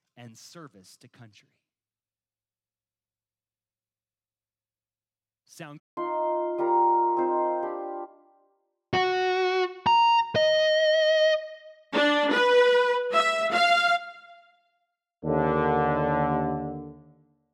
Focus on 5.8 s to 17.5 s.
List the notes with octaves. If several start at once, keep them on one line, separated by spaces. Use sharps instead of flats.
D#4 F4 C6
G3 F4 A#4 A#5
C4 D#4 F4 C5
D4 G4 B5
F#4
A#5
D#5
D4
B4
E5
F5
D#2 D3